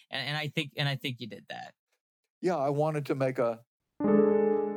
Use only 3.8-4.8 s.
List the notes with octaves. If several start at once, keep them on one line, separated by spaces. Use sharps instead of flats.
G#3 D4 A4